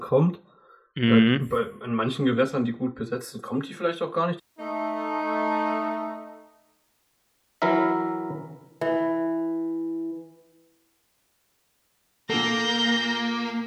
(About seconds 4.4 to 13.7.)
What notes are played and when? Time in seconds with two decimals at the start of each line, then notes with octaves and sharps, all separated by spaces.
4.59 A3 D#4
7.62 E3 F#3 E4 A#4 E5
8.81 E3
12.30 A#2 A#3 A4 G6 A#6